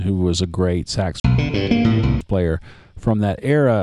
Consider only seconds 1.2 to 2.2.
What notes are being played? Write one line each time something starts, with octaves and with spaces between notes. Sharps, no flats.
B1
D3
G2
A#3
A2
C2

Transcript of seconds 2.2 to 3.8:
player from that era,